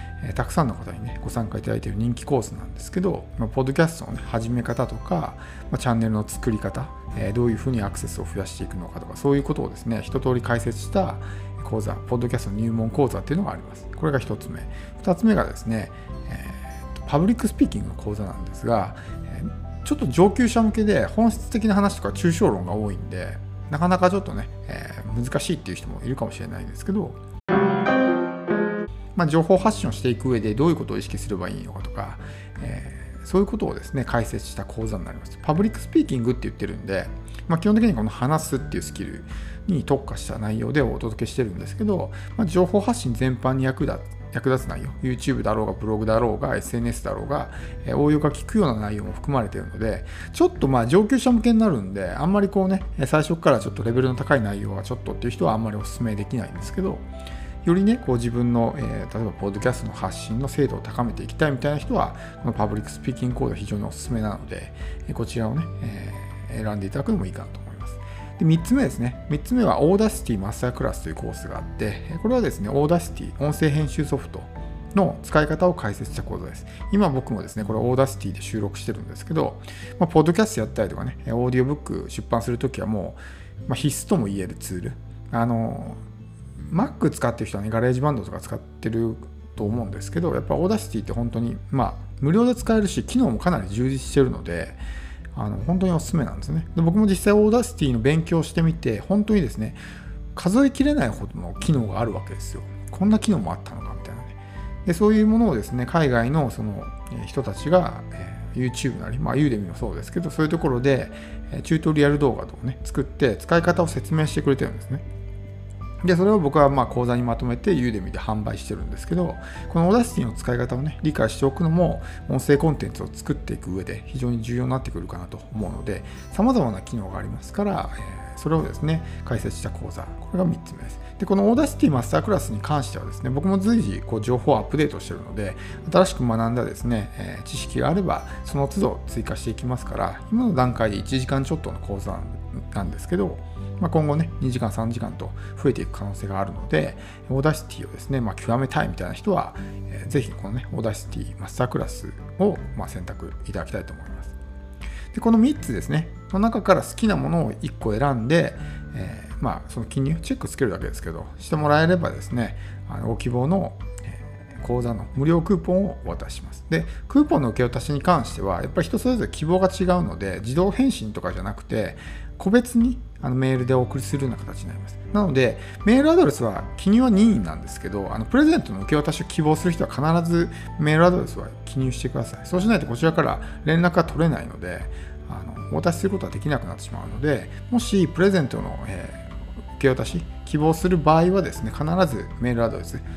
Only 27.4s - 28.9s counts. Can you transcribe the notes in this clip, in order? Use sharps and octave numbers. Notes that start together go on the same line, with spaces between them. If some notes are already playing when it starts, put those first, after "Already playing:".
C#2 F#3 G3
C4 C#5 D#5 G5
F3
F3 G#3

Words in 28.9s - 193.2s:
まあ、情報発信をしていく上でどういうことを意識すればいいのかとか、えー、そういうことをですね、解説した講座になります。パブリックスピーキングって言ってるんで、まあ、基本的にこの話すっていうスキルに特化した内容でお届けしてるんですけど、まあ、情報発信全般に役立 役立つ内容、YouTube だろうが、ブログだろうが、SNS だろうが、え応用が効くような内容も含まれているので、ちょっとまあ上級者向けになるんで、あんまりこうね、最初からちょっとレベルの高い内容はちょっとっていう人はあんまりお勧めできないんですけど、よりね、こう自分の、えー、例えば、ポッドキャストの発信の精度を高めていきたいみたいな人は、このパブリックスピーキングコース非常におすすめなので、こちらをね、えー、選んでいただくのもいいかなと。で3つ目ですね。3つ目は Audacity マスタークラスというコースがあって、これはですね、Audacity 音声編集ソフト の使い方を解説した講座です。今僕もですね、これ Audacity で収録してるんですけど、まあ、ポッドキャストやったりとかね、オーディオブック出版するときはもう、まあ、必須とも言えるツール。あの、Mac 使ってる人はね、 GarageBand とか使ってる と思うんですけど、やっぱ Audacity って本当に、まあ、無料で使えるし、機能もかなり充実してるので、あの本当におすすめなんですね。で僕も実際 Audacity の勉強してみて本当にですね 数えきれないほどの機能があるわけですよ。こんな機能もあったのかみたいなね。でそういうものをですね海外のその 人たちが、えー、YouTube なり、まあ、Udemy もそうですけどそういうところで チュートリアル動画とかね作って使い方を説明してくれてるんですね。で、それを僕はまあ講座にまとめて Udemy で販売してるんですけど、この Audacity の使い方をね、理解しておくのも、音声コンテンツを作っていく上で非常に重要になってくるかなと思うので、様々な機能がありますから、えー、それをですね、解説した講座、これが3つ目です。で、この Audacity マスタークラスに関してはですね、僕も随時こう情報をアップデートしてるので、新しく学んだですね、えー、知識があれば、その都度追加していきますから、今の段階で1時間ちょっとの講座 なんですけど、まあ、今後ね、2時間、3時間と 増えていく可能性があるので、Audacity をですね、まあ、極めたいみたいな人は、えー、ぜひこのね、 Audacity マスタークラスを、まあ、選択いただきたいと思います。で、この3つですね、その中から好きなものを1個選んで、えー、まあ、その記入、チェックつけるだけですけど、してもらえればですね、あのご希望の講座の無料クーポンをお渡しします。で、クーポンの受け渡しに関しては、やっぱり人それぞれ希望が違うので、自動返信とかじゃなくて、個別にあのメールでお送りするような形になります。なので、メールアドレスは記入は任意なんですけど、あのプレゼントの受け渡しを希望する人は必ずメールアドレスは記入してください。そうしないとこちらから連絡が取れないので、あのお渡しすることはできなくなってしまうので、もしプレゼントの、えー、受け渡し希望する場合はですね、必ずメールアドレス、